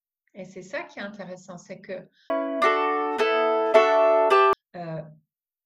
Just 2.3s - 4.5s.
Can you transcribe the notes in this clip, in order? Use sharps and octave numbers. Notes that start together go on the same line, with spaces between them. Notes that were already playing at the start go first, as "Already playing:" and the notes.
Already playing: C#4 E4 B4
D4 F#4 A4
B3 E4 A4
D4 F#4 A4 E5
G4 B4 E5 A5